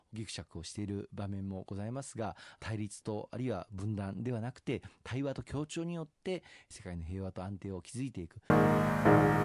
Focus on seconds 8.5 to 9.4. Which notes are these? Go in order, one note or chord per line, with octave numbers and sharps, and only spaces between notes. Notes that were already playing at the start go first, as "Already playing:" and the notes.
Already playing: A#1 G#2 D#3 A#3
A#1 G#2 D#3 A#3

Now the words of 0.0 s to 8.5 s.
ぎくしゃくをしている場面もございますが対立とあるいは分断ではなくて対話と協調によって世界の平和と安定を築いていく。